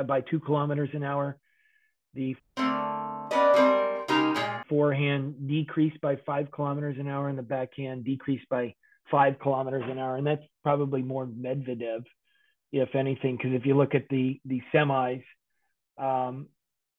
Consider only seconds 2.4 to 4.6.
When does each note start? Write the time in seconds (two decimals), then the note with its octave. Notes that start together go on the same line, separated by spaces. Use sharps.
2.57 D3 A3 A#3 C4
3.31 B3 C#4 D4 B4 D5 D#5
3.54 G3 G#3 C4 A#4
4.08 C#3 G#3 D#4 G4 A#4 A#5
4.35 A#2 G#3 G#4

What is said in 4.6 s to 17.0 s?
forehand decreased by five kilometers an hour, and the backhand decreased by five kilometers an hour. And that's probably more Medvedev, if anything, because if you look at the the semis, um,